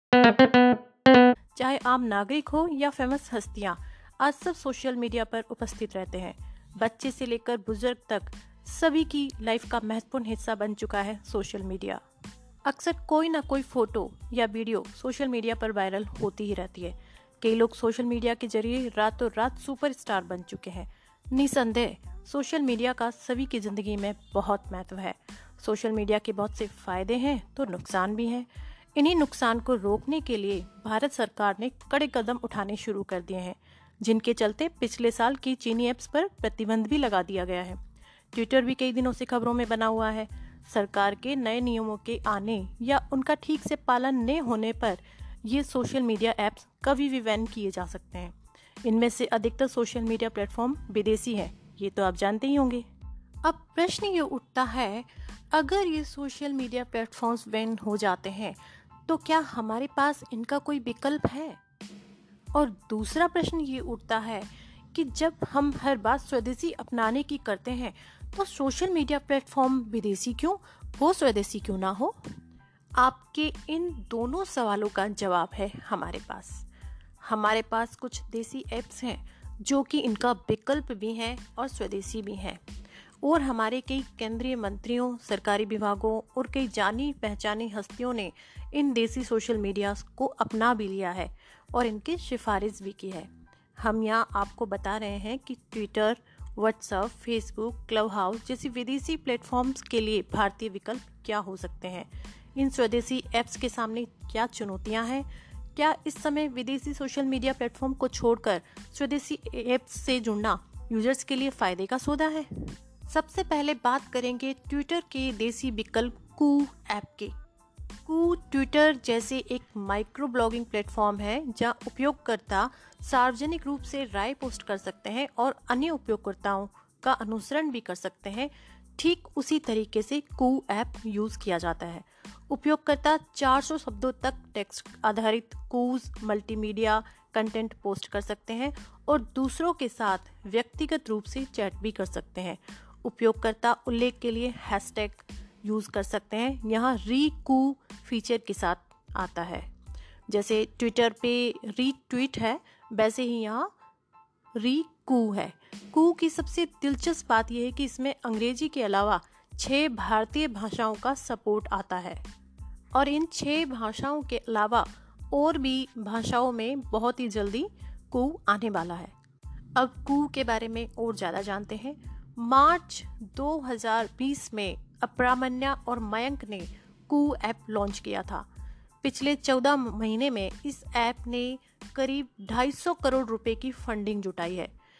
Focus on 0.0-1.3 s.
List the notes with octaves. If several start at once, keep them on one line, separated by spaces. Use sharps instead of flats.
B3
A#3
C4
B3
C4
B3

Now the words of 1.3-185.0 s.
चाहे आम नागरिक हो या फ़ेमस हस्तियाँ, आज सब सोशल मीडिया पर उपस्थित रहते हैं। बच्चे से लेकर बुज़ुर्ग तक सभी की लाइफ का महत्वपूर्ण हिस्सा बन चुका है सोशल मीडिया अक्सर कोई ना कोई फ़ोटो या वीडियो सोशल मीडिया पर वायरल होती ही रहती है। कई लोग सोशल मीडिया के ज़रिए रातों रात सुपरस्टार बन चुके हैं। निसंदेह सोशल मीडिया का सभी की ज़िंदगी में बहुत महत्व है। सोशल मीडिया के बहुत से फ़ायदे हैं तो नुकसान भी हैं। इन्हीं नुकसान को रोकने के लिए भारत सरकार ने कड़े कदम उठाने शुरू कर दिए हैं, जिनके चलते पिछले साल की चीनी एप्स पर प्रतिबंध भी लगा दिया गया है। ट्विटर भी कई दिनों से खबरों में बना हुआ है। सरकार के नए नियमों के आने या उनका ठीक से पालन न होने पर ये सोशल मीडिया ऐप्स कभी भी बैन किए जा सकते हैं। इनमें से अधिकतर सोशल मीडिया प्लेटफॉर्म विदेशी है, ये तो आप जानते ही होंगे। अब प्रश्न ये उठता है, अगर ये सोशल मीडिया प्लेटफॉर्म्स बैन हो जाते हैं तो क्या हमारे पास इनका कोई विकल्प है? और दूसरा प्रश्न ये उठता है कि जब हम हर बात स्वदेशी अपनाने की करते हैं तो सोशल मीडिया प्लेटफॉर्म विदेशी क्यों? वो स्वदेशी क्यों ना हो? आपके इन दोनों सवालों का जवाब है हमारे पास। हमारे पास कुछ देसी ऐप्स हैं, जो कि इनका विकल्प भी हैं और स्वदेशी भी हैं। और हमारे कई केंद्रीय मंत्रियों, सरकारी विभागों और कई जानी पहचानी हस्तियों ने इन देसी सोशल मीडिया को अपना भी लिया है और इनकी सिफारिश भी की है। हम यहाँ आपको बता रहे हैं कि Twitter WhatsApp Facebook Clubhouse जैसी विदेशी प्लेटफॉर्म्स के लिए भारतीय विकल्प क्या हो सकते हैं? इन स्वदेशी ऐप्स के सामने क्या चुनौतियाँ हैं? क्या इस समय विदेशी सोशल मीडिया प्लेटफॉर्म को छोड़कर स्वदेशी ऐप्स से जुड़ना यूज़र्स के लिए फ़ायदे का सौदा है? सबसे पहले बात करेंगे ट्विटर के देसी विकल्प कू ऐप के। कू ट्विटर जैसे एक माइक्रो ब्लॉगिंग प्लेटफॉर्म है, जहाँ उपयोगकर्ता सार्वजनिक रूप से राय पोस्ट कर सकते हैं और अन्य उपयोगकर्ताओं का अनुसरण भी कर सकते हैं। ठीक उसी तरीके से कू ऐप यूज़ किया जाता है। उपयोगकर्ता 400 शब्दों तक टेक्स्ट आधारित कूज, मल्टीमीडिया, कंटेंट पोस्ट कर सकते हैं और दूसरों के साथ व्यक्तिगत रूप से चैट भी कर सकते हैं। उपयोगकर्ता उल्लेख के लिए हैशटैग यूज़ कर सकते हैं। यहाँ री कू फीचर के साथ आता है। जैसे ट्विटर पे री ट्वीट है, वैसे ही यहाँ री कू है। कू की सबसे दिलचस्प बात यह है कि इसमें अंग्रेज़ी के अलावा छह भारतीय भाषाओं का सपोर्ट आता है। और इन छह भाषाओं के अलावा और भी भाषाओं में बहुत ही जल्दी कू आने वाला है। अब कू के बारे में और ज़्यादा जानते हैं। मार्च 2020 में अप्रामन्या और मयंक ने कू ऐप लॉन्च किया था। पिछले 14 महीने में इस ऐप ने करीब 250 करोड़ रुपए की फंडिंग जुटाई है।